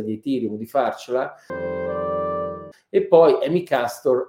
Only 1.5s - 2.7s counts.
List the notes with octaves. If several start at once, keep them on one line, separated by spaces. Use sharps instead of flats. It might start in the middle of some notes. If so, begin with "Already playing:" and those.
Already playing: F2 D#3 G3 C5
D5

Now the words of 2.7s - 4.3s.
e poi Amy Castor